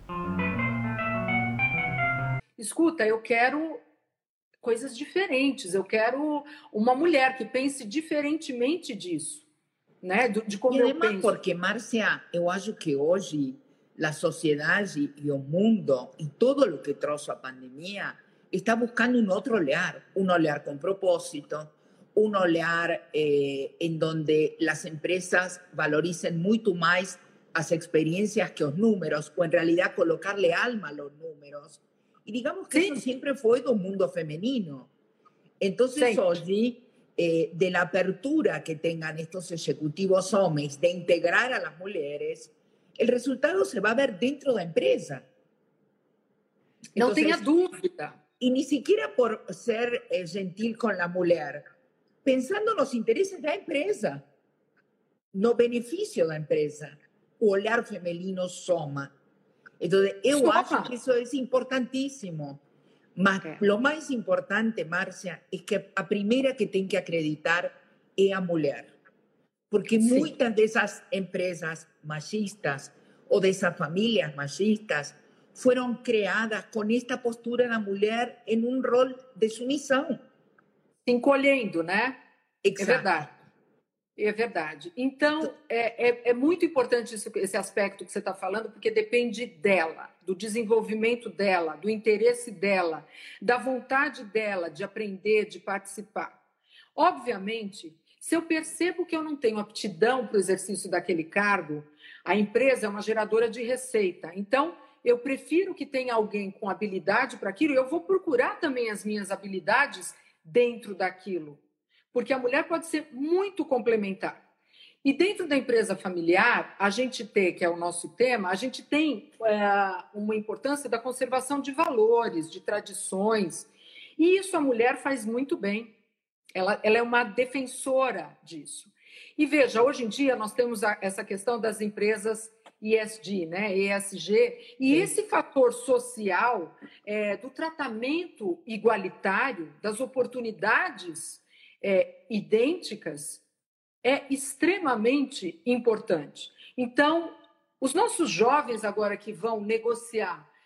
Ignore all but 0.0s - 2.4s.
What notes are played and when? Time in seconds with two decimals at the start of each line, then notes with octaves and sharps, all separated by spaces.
0.09 F3
0.24 F#2
0.38 A3 B4
0.53 A#2
0.59 C5
0.68 A#2
0.84 A3
0.99 A#2 E5
1.14 F#3
1.28 A#2 F#5
1.44 A#2
1.58 C3 G5
1.73 E3 F#5
1.88 C3
1.98 F5
2.03 C3
2.18 C3